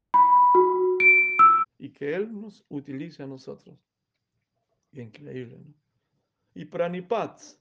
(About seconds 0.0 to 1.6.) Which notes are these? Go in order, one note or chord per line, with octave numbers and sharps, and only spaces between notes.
B5
F#4
D7
E6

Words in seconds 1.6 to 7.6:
y que Él nos utilice a nosotros. Increíble, ¿no? Y pranipat,